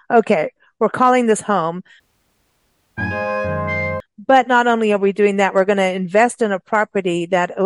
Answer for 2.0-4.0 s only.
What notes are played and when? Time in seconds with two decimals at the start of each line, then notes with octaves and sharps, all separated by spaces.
2.98 F#2 A2 G#5
3.11 G#3 G#4 C5
3.45 F#2 D#3
3.68 C6